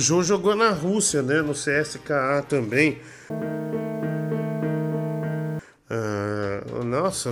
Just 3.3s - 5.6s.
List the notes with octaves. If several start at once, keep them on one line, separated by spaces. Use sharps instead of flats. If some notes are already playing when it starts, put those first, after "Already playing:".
Already playing: D#3 A3
D#3
A3
D#3
A3
D#3
A3
D#3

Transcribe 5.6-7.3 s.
Ah, nossa,